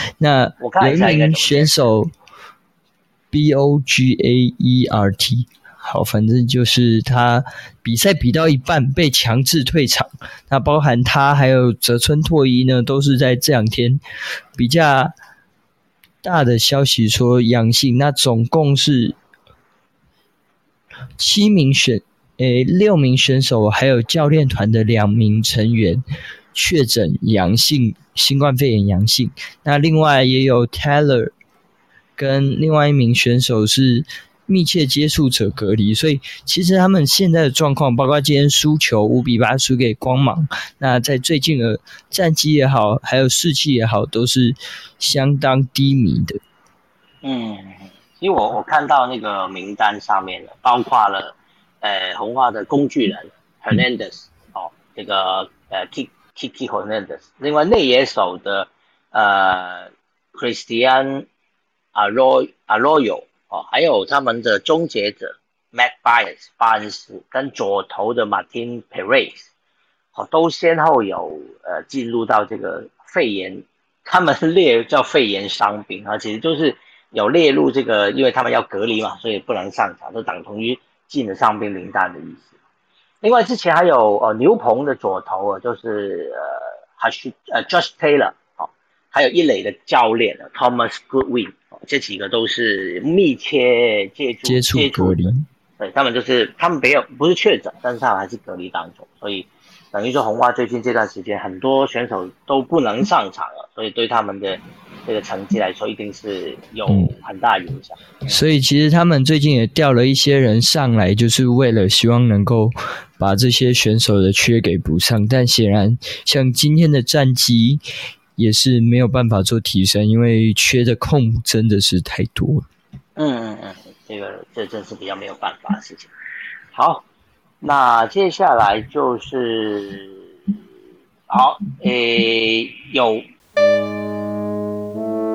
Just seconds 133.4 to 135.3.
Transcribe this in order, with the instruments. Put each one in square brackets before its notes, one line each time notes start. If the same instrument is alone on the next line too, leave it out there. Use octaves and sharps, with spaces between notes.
[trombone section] G#2 G#3 [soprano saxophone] D5
[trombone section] A2 A3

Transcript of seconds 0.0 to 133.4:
那有一名选手 B O G A E R T。好，反正就是他比赛比到一半被强制退场。那包含他还有泽村拓一呢，都是在这两天比较大的消息说阳性。那总共是七名选，诶，六名选手还有教练团的两名成员确诊阳性，新冠肺炎阳性。那另外也有 Taylor 跟另外一名选手是密切接触者隔离，所以其实他们现在的状况，包括今天输球五比八输给光芒，那在最近的战绩也好，还有士气也好，都是相当低迷的。嗯，因为我我看到那个名单上面的，包括了呃红花的工具人 Hernandez 哦，这个呃 K Kiki Hernandez，另外内野手的 呃 Christian Arroyo 哦，还有他们的终结者 Matt Byers 巴恩斯跟左投的 Martin Perez 哦，都先后有呃进入到这个肺炎，他们列叫肺炎伤病啊，其实就是有列入这个，因为他们要隔离嘛，所以不能上场，就等同于进了伤病名单的意思。另外之前还有呃牛棚的左投啊，就是呃 还是呃 Josh Taylor 哦，还有一垒的教练 Thomas Goodwin。这几个都是密切接触接触隔离，对他们就是他们没有不是确诊，但是他们还是隔离当中，所以等于说红花最近这段时间很多选手都不能上场了，所以对他们的这个成绩来说一定是有很大影响。所以其实他们最近也调了一些人上来，就是为了希望能够把这些选手的缺给补上，但显然像今天的战绩。也是没有办法做提升，因为缺的空真的是太多了。嗯嗯嗯，这个这真是比较没有办法的事情。好，那接下来就是好，诶，有